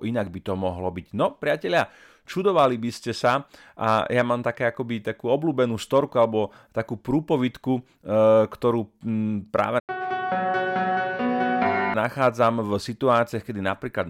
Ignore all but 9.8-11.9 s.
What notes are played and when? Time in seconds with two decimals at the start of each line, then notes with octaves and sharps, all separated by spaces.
9.89 F#4
10.11 F#4
10.32 F#3
10.54 F#4
10.76 F#3
10.97 F#4
11.19 B3
11.40 F#4
11.62 G2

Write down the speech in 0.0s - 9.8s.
inak by to mohlo byť. No, priatelia, čudovali by ste sa a ja mám také akoby takú obľúbenú storku alebo takú prúpovitku, e, ktorú práve